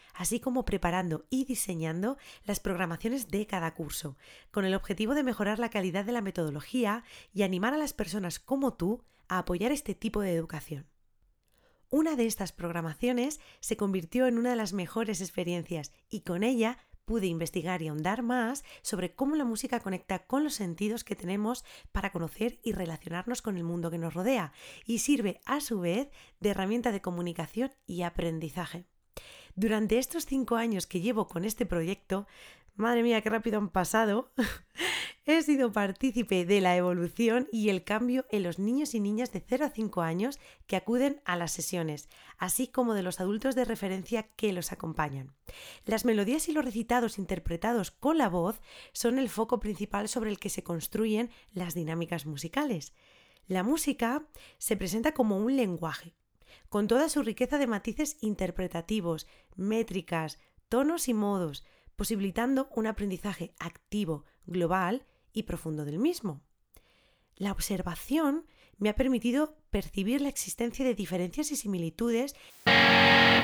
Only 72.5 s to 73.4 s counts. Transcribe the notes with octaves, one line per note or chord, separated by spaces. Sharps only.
A#3 C#4